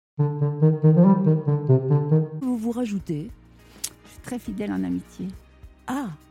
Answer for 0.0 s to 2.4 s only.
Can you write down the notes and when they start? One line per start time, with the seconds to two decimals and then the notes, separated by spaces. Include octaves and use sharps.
0.19 D3
0.41 D3
0.62 D#3
0.83 D#3
0.97 F3
1.05 G3
1.26 D#3
1.47 D3
1.69 C3
1.90 D3
2.11 D#3